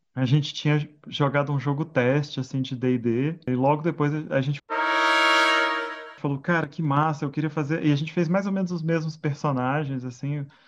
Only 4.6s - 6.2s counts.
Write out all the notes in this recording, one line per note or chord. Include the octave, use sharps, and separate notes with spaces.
D#4 E4 A#4 C#5